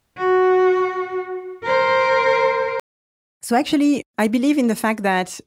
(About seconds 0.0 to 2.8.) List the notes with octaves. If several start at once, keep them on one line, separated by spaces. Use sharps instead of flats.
F#4
A#4 C5